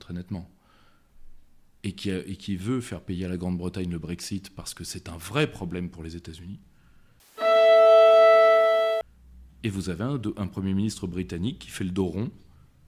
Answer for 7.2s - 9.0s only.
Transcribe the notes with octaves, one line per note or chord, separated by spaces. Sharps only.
A4 E5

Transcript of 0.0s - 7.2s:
très nettement. Et qui, veut faire payer à la Grande-Bretagne le Brexit parce que c'est un vrai problème pour les États-Unis.